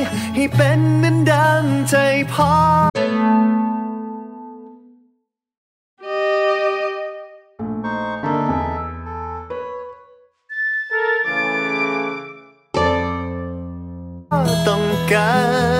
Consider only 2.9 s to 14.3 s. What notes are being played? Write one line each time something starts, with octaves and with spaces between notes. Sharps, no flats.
A3 B3 C#5
G4 D#5
A#1 A3
D#4 C5 C#6
D3 A#3 D#4 A4 E5
E2
A4
B4 C#5
A6
A4 A#4
C#3 E3 A3 D6
F2 A4 C5 D5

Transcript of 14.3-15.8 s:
ต้องกา